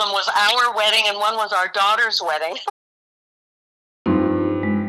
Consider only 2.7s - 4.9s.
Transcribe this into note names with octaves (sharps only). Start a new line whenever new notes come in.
G2 F3 C4 D#4
G#3